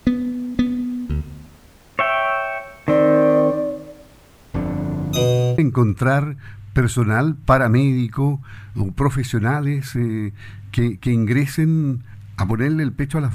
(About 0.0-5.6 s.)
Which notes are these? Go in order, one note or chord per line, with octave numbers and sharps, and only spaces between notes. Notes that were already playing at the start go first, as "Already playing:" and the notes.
B3
B3
D2
C#5 E5 G5
D#3 C4 D5
G1 F2 D3
B2 D#6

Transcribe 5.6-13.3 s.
encontrar personal paramédico o profesionales eh, que, que ingresen a ponerle el pecho a las